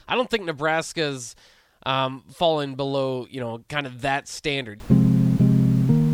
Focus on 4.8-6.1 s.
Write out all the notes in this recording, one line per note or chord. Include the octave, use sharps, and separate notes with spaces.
C3 F3 G#3 C4
C3 F3 G#3 C4
D#3 A#3